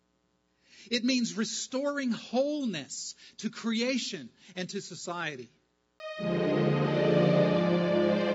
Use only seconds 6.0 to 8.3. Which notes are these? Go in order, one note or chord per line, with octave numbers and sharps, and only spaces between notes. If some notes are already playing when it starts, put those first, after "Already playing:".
Already playing: D#5
D#2 D3 F3 G#3
D5
G#2 F3 G#3
C5